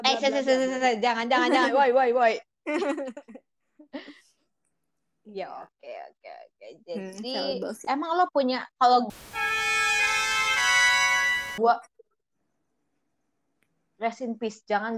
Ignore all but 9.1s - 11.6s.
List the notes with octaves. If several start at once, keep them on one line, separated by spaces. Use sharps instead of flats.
A4 G#5
A4 C5
C#5 F#5 B5